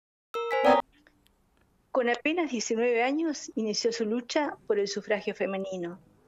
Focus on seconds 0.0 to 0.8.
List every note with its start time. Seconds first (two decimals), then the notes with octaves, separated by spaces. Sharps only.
0.34 A#4 E6
0.51 C5 G#5 B6
0.65 B3 C4 C#5 D5 G#5 A#5 D#6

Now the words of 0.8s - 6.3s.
Con apenas 19 años inició su lucha por el sufragio femenino,